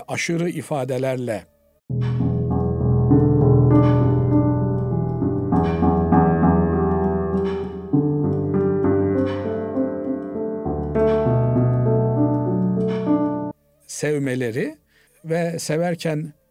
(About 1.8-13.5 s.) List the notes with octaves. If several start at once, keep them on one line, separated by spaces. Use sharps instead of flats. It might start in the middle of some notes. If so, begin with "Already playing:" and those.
E1
E2
E2
E1
D3
E1
D4
G2
D4
G3
E3
G2
E2
E2
E2
E2
G3
G3
G3
G3
D3
G2
G3
G2
C4
A3
C4
C4
A3
D2
A3
B2
B2
A3
D4
F#3
A3
D4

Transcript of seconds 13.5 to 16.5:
sevmeleri ve severken